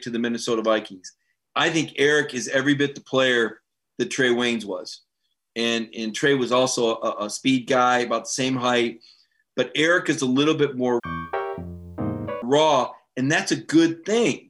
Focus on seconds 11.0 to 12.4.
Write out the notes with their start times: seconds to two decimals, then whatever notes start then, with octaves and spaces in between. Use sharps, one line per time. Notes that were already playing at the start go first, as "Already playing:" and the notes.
11.03 E2 C#6 D6 G6
11.33 G4 A#4 C#5 E5 G5
11.58 F2
11.98 E2 G#2 C3 A#3 C4 D#4
12.28 B4 C#5 D5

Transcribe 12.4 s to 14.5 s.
raw. And that's a good thing